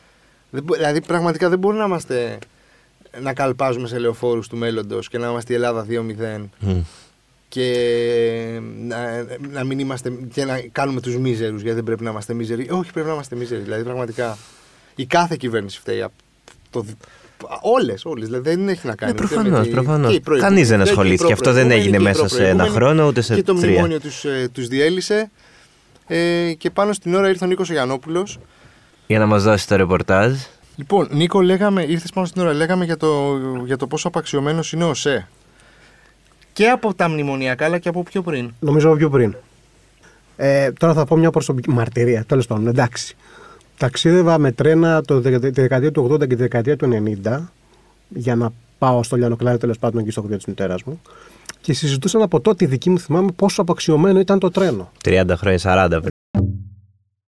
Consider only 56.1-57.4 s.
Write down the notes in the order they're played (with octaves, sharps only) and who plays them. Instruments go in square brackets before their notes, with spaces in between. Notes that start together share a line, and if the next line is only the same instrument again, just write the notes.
[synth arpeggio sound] F#2 A2 G3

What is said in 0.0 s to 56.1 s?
Δεν μπο- δηλαδή, πραγματικά δεν μπορούμε να είμαστε. να καλπάζουμε σε λεωφόρους του μέλλοντος και να είμαστε η Ελλάδα 2-0 μ, και να, να μην είμαστε και να κάνουμε τους μίζερους γιατί δεν πρέπει να είμαστε μίζεροι. Όχι, πρέπει να είμαστε μίζεροι. Δηλαδή, πραγματικά η κάθε κυβέρνηση φταίει. από Το, δι- όλες, όλες. Δηλαδή, δεν έχει να κάνει. Ναι, ούτε με προφανώς, τη- προφανώς. και η προηγούμενη, Κανείς δεν και η ασχολήθηκε. Αυτό δεν προπροηγούμενη έγινε και η μέσα σε ένα προπροηγούμενη. χρόνο, ούτε σε Και το τρία. μνημόνιο τους, ε, τους διέλυσε. Ε, και πάνω στην ώρα ήρθε ο Νίκος Γιαννόπουλος Για να μας δώσει το ρεπορτάζ. Λοιπόν, Νίκο, λέγαμε, ήρθες πάνω στην ώρα, λέγαμε για το, για το πόσο απαξιωμένος είναι ο ΣΕ. Και από τα μνημονιακά, αλλά και από πιο πριν. Νομίζω πιο πριν. Ε, τώρα θα πω μια προσωπική μαρτυρία. Τέλος πάντων, εντάξει. Ταξίδευα με τρένα το, δεκα- τη δεκαετία του 80 και τη δεκαετία του 90 για να πάω στο Λιανοκλάδιο τέλος πάντων εκεί στο χωριό της μητέρας μου. Και συζητούσαν από τότε η δική μου θυμάμαι πόσο απαξιωμένο ήταν το τρένο. 30 χρόνια, 40 πριν.